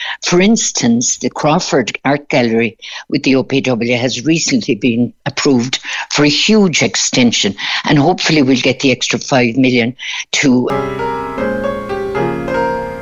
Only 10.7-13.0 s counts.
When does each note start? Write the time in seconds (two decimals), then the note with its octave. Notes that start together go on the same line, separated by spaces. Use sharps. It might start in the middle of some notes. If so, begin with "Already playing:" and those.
Already playing: C3 G3 C#4 G#4
10.99 A#4
11.37 A#2 G#3 C#4 C5
11.64 C#5
11.89 G4
12.15 C#3 F3 A#3 G#4
12.48 C5
12.54 A#4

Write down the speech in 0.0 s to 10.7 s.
For instance, the Crawford Art Gallery with the OPW has recently been approved for a huge extension and hopefully we'll get the extra 5 million to